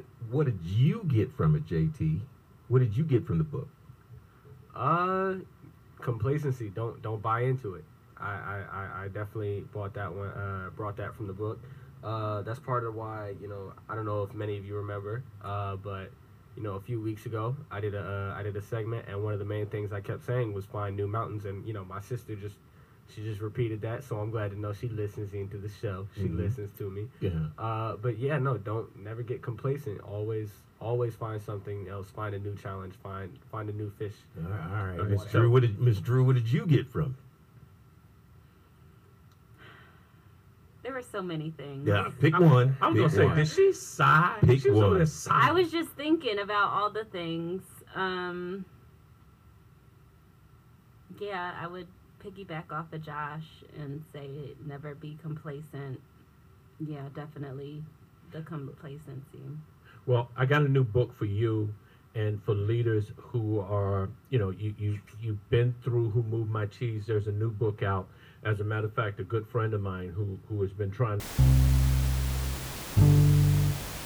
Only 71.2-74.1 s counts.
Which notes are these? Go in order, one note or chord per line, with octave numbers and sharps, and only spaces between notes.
C2
G1 D3